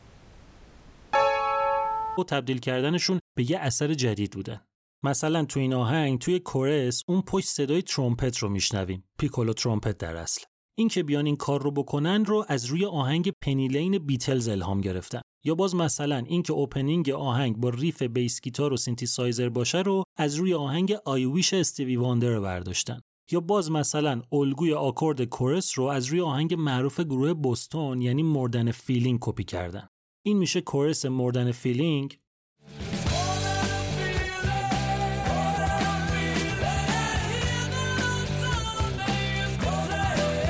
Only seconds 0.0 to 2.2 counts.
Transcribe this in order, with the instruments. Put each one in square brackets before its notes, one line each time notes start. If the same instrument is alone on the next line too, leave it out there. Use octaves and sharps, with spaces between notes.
[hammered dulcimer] A4 [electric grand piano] C#5 G#5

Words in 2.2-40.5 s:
و تبدیل کردنشون به یه اثر جدید بودن. مثلا تو این آهنگ توی chorus اون پشت صدای ترومپت رو میشنویم. piccolo trumpet در اصل. این که بیان این کار رو بکنن رو از روی آهنگ Penny Lane بیتلز الهام گرفتن. یا باز مثلا اینکه opening آهنگ با riff bass guitar و سینتی سایزر باشه رو از روی آهنگ I Wish استیوی واندر برداشتن. یا باز مثلا الگوی آکورد chorus رو از روی آهنگ معروف گروه بوستون یعنی More Than a Feeling کپی کردن. این میشه chorus More Than a Feeling.